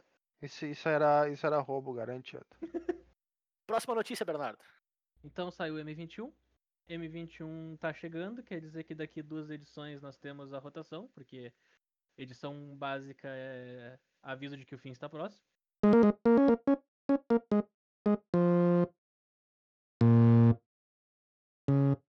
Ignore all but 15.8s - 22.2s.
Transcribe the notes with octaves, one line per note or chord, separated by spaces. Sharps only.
G#3
A#3
G#3
A#3
C#4
A#3
C#4
C#4
A#3
G#3
G#3
F3
A#2
C#3